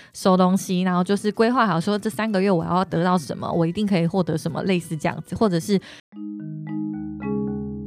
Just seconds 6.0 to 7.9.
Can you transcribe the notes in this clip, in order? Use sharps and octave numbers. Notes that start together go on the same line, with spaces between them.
G#3 D#4
D#3
G#3 D#4
D#2
C#3 G#3 C#4 G#4
D#2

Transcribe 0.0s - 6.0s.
收东西，然后就是规划好说这三个月我要得到什么，我一定可以获得什么，类似这样子，或者是